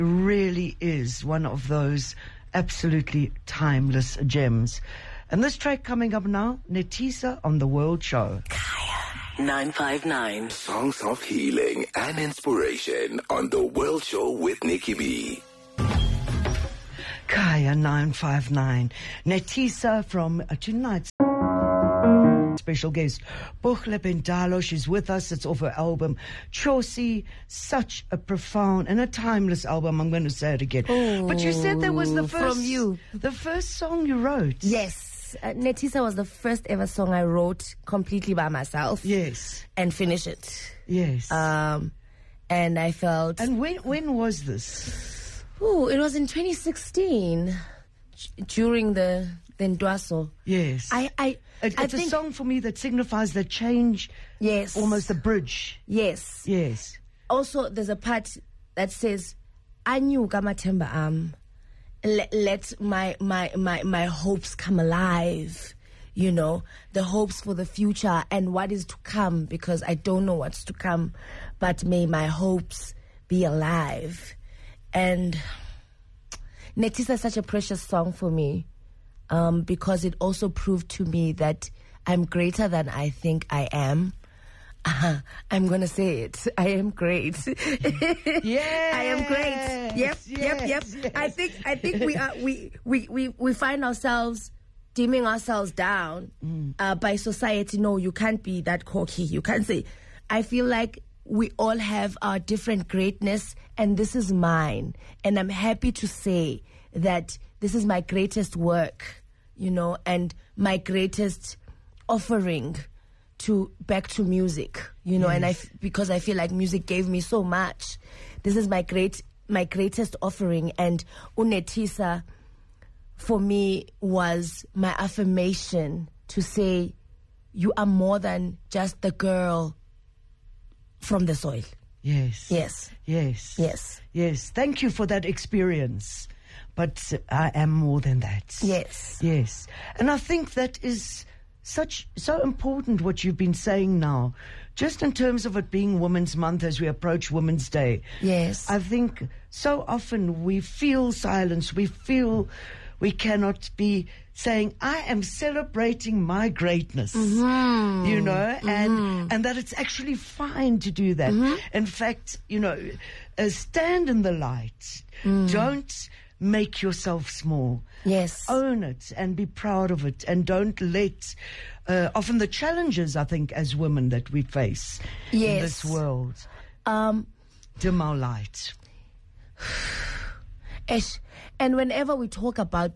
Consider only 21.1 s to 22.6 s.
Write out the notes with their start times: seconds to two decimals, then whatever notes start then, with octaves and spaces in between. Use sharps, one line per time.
21.20 C#4
21.41 F#2
21.61 F#2
21.82 F#2
22.03 A#3
22.24 D#3